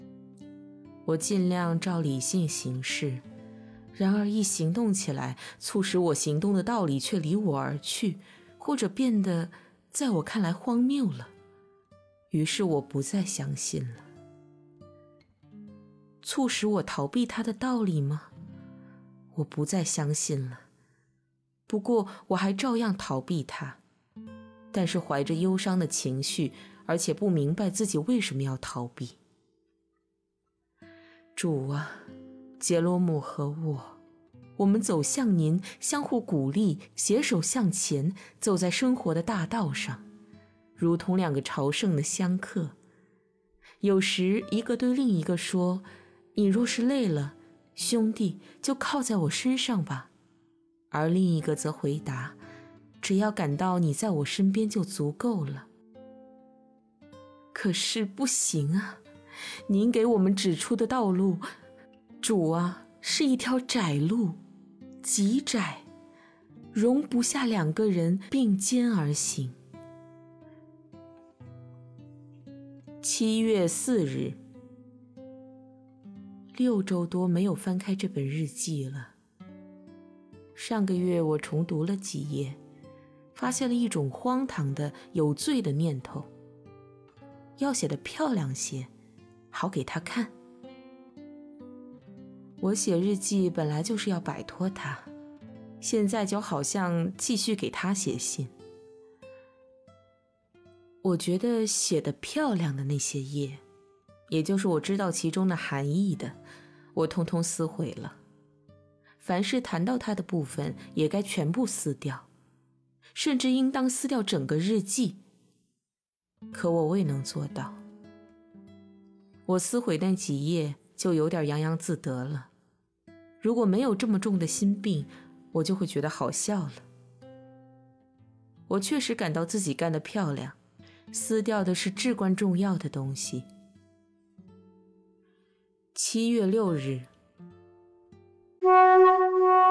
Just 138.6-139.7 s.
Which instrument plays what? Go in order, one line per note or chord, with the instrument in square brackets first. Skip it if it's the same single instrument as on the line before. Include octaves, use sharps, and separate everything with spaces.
[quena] F#4
F#4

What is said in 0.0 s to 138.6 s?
我尽量照理性行事，然而一行动起来，促使我行动的道理却离我而去，或者变得在我看来荒谬了。于是我不再相信了。促使我逃避他的道理吗？我不再相信了。不过我还照样逃避他，但是怀着忧伤的情绪。而且不明白自己为什么要逃避。主啊，杰罗姆和我，我们走向您，相互鼓励，携手向前，走在生活的大道上，如同两个朝圣的香客。有时，一个对另一个说：“你若是累了，兄弟，就靠在我身上吧。”而另一个则回答：“只要感到你在我身边就足够了。”可是不行啊！您给我们指出的道路，主啊，是一条窄路，极窄，容不下两个人并肩而行。七月四日，六周多没有翻开这本日记了。上个月我重读了几页，发现了一种荒唐的、有罪的念头。要写的漂亮些，好给他看。我写日记本来就是要摆脱他，现在就好像继续给他写信。我觉得写的漂亮的那些页，也就是我知道其中的含义的，我通通撕毁了。凡是谈到他的部分，也该全部撕掉，甚至应当撕掉整个日记。可我未能做到。我撕毁那几页，就有点洋洋自得了。如果没有这么重的心病，我就会觉得好笑了。我确实感到自己干得漂亮，撕掉的是至关重要的东西。七月六日，